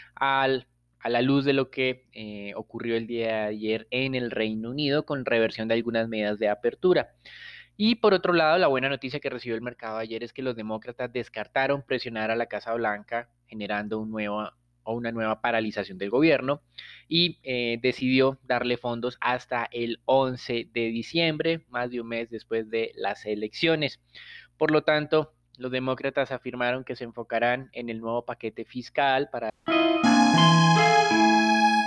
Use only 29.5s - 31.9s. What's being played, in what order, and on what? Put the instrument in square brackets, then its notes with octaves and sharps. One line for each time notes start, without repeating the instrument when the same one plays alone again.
[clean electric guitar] E4 F4 D#5
[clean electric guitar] A#3 C4 D4 [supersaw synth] G#5
[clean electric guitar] E3 C6 [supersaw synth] G#5
[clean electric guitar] G#4 A4 F5
A3 E4